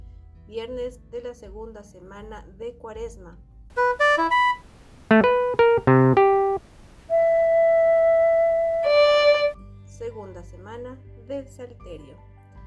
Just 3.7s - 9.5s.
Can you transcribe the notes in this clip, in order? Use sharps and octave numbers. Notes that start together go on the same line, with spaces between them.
B4
D5
E4
B5
A3
B4
A#4
C3
G4
E5
D5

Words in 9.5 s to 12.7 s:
segunda semana del Salterio.